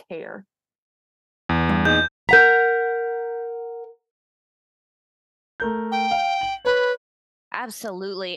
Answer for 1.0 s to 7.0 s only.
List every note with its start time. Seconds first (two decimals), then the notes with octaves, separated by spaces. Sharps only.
1.49 E2
1.69 G2
1.85 A#2 D#4 G#4 G6
2.29 A#4 F#5 A#5 G6 B6
5.60 A3 A#4 G6
5.91 G5
6.11 F5
6.41 F#7
6.65 B4 C#5 B5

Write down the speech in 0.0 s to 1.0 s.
care.